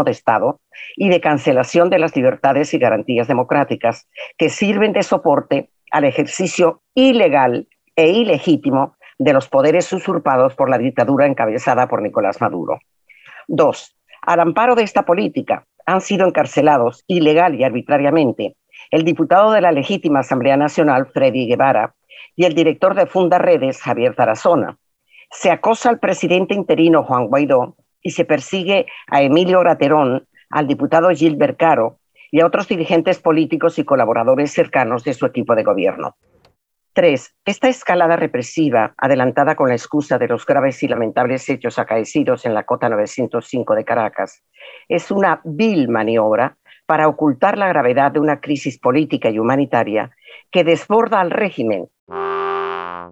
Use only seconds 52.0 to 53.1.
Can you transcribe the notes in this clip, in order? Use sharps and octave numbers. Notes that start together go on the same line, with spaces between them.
F2 G4